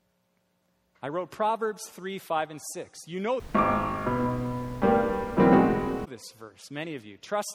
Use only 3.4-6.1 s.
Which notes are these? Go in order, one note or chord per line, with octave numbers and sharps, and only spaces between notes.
G#1 D6
B2
G2 G3 A#3
B2 E3 F#3 G3 A#3 C4
G#3 F#4